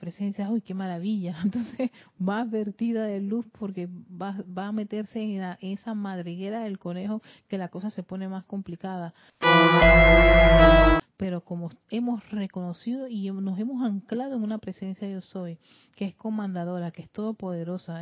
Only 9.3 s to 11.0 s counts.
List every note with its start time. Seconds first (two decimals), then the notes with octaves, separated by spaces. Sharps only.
9.43 E3 F3 B4 D6
9.82 G1 E5 C7
10.59 D#3 E4